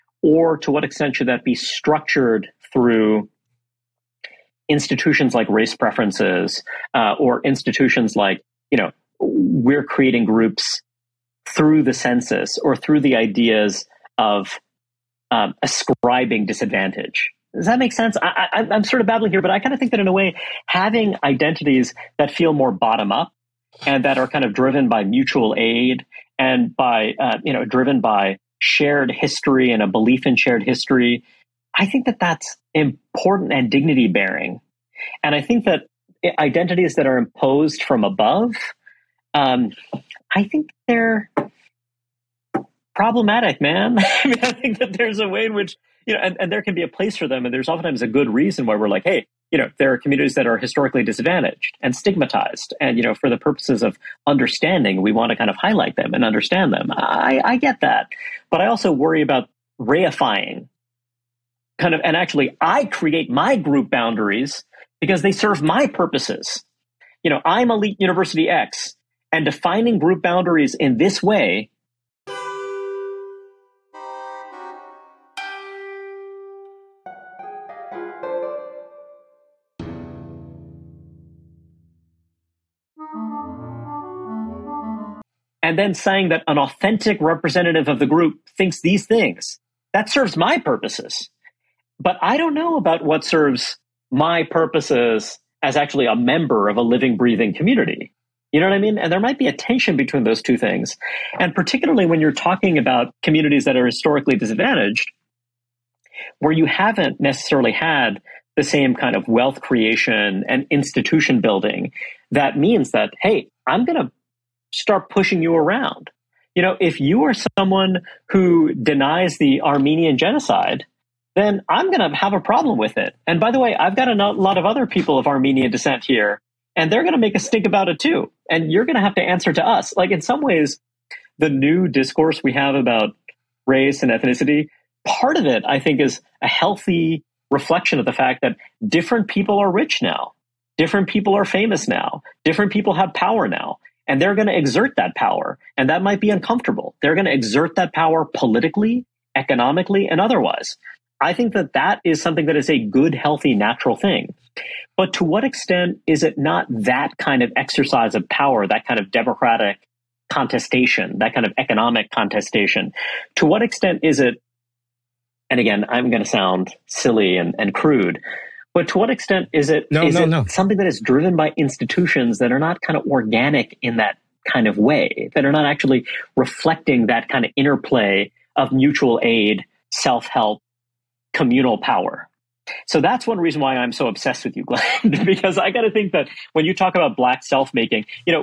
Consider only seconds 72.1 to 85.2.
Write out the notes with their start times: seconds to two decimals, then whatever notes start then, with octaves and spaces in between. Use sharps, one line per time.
72.27 G4 B4
73.94 D#4 G4 C5 B5
74.52 C#4 D#4 F#4 G4
75.37 G4
77.06 F#5
77.39 G#4 G5
77.69 G4 G#4 D#5 F5
77.91 F4 G#4 B4 F#5
78.23 D4 A4 C5
78.43 D5
79.79 E2 G2 C#3
82.99 D#4
83.14 A3
83.29 D4
83.43 F2
83.56 A#2
83.85 D4
84.02 F#4
84.26 A3
84.46 E2
84.65 D4
84.82 A3
84.96 G#3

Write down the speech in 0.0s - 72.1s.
Or to what extent should that be structured through institutions like race preferences uh, or institutions like you know we're creating groups through the census or through the ideas of um, ascribing disadvantage. Does that make sense? I, i'm sort of babbling here but i kind of think that in a way having identities that feel more bottom up and that are kind of driven by mutual aid and by uh, you know driven by shared history and a belief in shared history I think that that's important and dignity bearing. And I think that identities that are imposed from above, um, I think they're problematic, man. I mean, I think that there's a way in which, you know, and, and there can be a place for them. And there's oftentimes a good reason why we're like, hey, you know, there are communities that are historically disadvantaged and stigmatized. And, you know, for the purposes of understanding, we want to kind of highlight them and understand them. I, I get that. But I also worry about reifying kind of, and actually I create my group boundaries because they serve my purposes. You know, I'm elite university X and defining group boundaries in this way